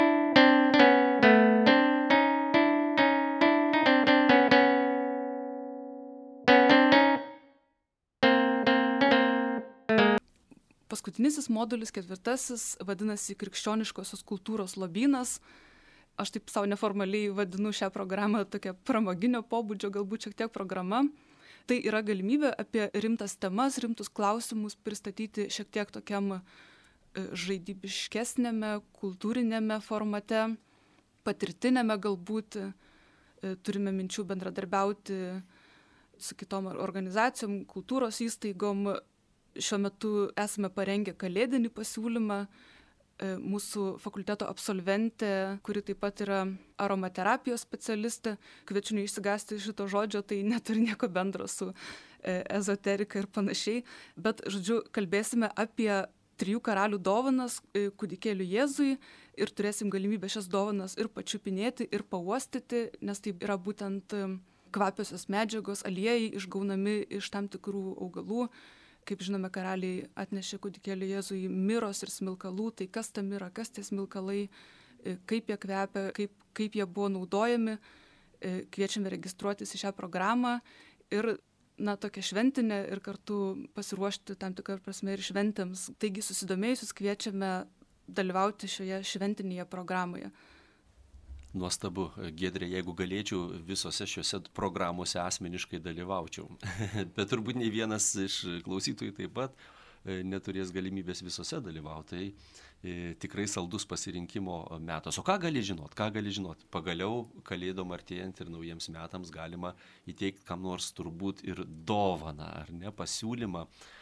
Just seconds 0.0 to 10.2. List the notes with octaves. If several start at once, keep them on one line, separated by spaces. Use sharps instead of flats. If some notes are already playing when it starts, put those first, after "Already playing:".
Already playing: D4 E4
C4 D4
D4
B3 C#4
A3 B3
C4 D4
C#4 D#4
D4 E4
C#4 D#4
D4 E4
D#4
C4 D4
C4 D4
B3 C#4
B3 C#4
B3 C#4
C4 D4
C#4 D#4
A#3 C4
A#3 C4
C#4
A#3 C4
A3
G#3 A#3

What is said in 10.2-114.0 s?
Paskutinis modulis, ketvirtasis, vadinasi Krikščioniškosios kultūros lobynas. Aš taip savo neformaliai vadinu šią programą tokia pramoginio pobūdžio, galbūt šiek tiek programa. Tai yra galimybė apie rimtas temas, rimtus klausimus pristatyti šiek tiek tokiam žaidybiškesnėme, kultūrinėme formate, patirtinėme galbūt, e, turime minčių bendradarbiauti su kitom organizacijom, kultūros įstaigom. Šiuo metu esame parengę kalėdinį pasiūlymą. E, mūsų fakulteto absolventė, kuri taip pat yra aromaterapijos specialistė, kviečiu neišsigasti šito žodžio, tai neturi nieko bendro su e, ezoterika ir panašiai, bet, žodžiu, kalbėsime apie trijų karalių dovanas e, kūdikėliui Jėzui ir turėsim galimybę šias dovanas ir pačiupinėti, ir pauostyti, nes tai yra būtent e, kvapiosios medžiagos, aliejai išgaunami iš tam tikrų augalų. Kaip žinome, karaliai atnešė kūdikėliui Jėzui miros ir smilkalų, tai kas ta mira, kas tie smilkalai, e, kaip jie kvepia, kaip, kaip jie buvo naudojami. Kviečiame registruotis į šią programą ir na, tokia šventinė ir kartu pasiruošti tam tikrą prasme ir šventėms. Taigi susidomėjusius kviečiame dalyvauti šioje šventinėje programoje. Nuostabu, Gedrė, jeigu galėčiau visose šiuose programuose asmeniškai dalyvaučiau. Bet turbūt nei vienas iš klausytojų taip pat neturės galimybės visose dalyvauti. Tai e, tikrai saldus pasirinkimo metas. O ką gali žinot? Ką gali žinot? Pagaliau kalėdom artėjant ir naujiems metams galima įteikti kam nors turbūt ir dovaną, ar ne, pasiūlymą